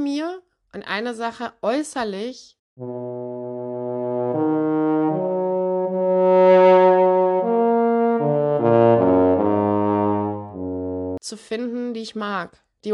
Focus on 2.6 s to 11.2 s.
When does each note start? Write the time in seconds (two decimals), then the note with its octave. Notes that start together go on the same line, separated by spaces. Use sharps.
2.80 B2
4.34 D#3
5.11 F#3
5.88 F#3
7.43 A#3
8.20 D3
8.59 A#2
8.97 F#2
9.36 G#2
10.53 F#2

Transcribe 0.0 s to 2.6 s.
mir und eine Sache äußerlich